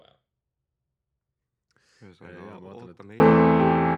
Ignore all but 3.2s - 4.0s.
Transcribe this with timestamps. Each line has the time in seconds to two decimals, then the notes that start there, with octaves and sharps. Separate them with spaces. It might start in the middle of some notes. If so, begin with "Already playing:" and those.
Already playing: E2 E3 A3 C4 A4
3.60 G4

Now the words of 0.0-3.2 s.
vaja. ühesõnaga ootame